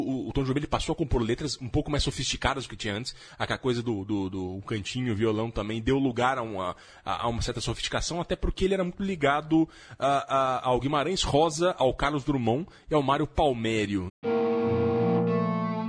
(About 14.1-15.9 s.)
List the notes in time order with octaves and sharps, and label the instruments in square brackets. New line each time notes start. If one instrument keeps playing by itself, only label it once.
[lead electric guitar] A2 A#3 [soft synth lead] A#4
[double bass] F#2 B2
A#2 F3
[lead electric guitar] A3